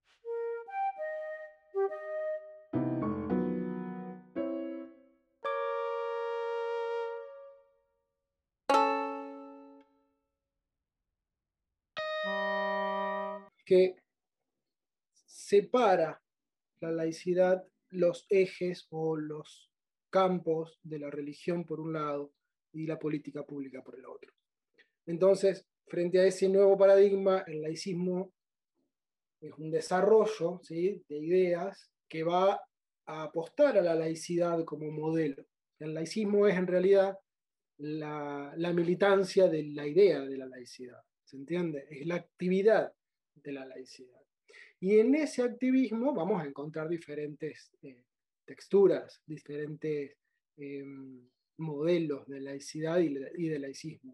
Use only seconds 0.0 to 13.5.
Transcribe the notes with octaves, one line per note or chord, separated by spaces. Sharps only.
A#4
G5
D#5
G4
D#5
C3 E3 B3 D#4 E4
F1 G#2 C#6
D#3 F3 F#3 B3
C4 E4 C#5
A#4 C#5 D6
C#4 A4
D#5
G3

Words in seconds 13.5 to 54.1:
que separa la laicidad los ejes o los campos de la religión por un lado y la política pública por el otro. Entonces, frente a ese nuevo paradigma, el laicismo es un desarrollo de ideas que va a apostar a la laicidad como modelo. El laicismo es en realidad la, militancia de la idea de la laicidad, ¿se entiende? Es la actividad de la laicidad. Y en ese activismo vamos a encontrar diferentes eh, texturas, diferentes em, modelos de laicidad y, de laicismo.